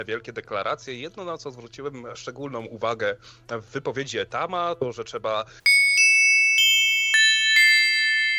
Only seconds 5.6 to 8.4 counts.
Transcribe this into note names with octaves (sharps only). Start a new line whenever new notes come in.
C#7
E7
G7
A6
C7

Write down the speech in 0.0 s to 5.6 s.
wielkie deklaracje. Jedno, na co zwróciłem szczególną uwagę w wypowiedzi Etama, to, że trzeba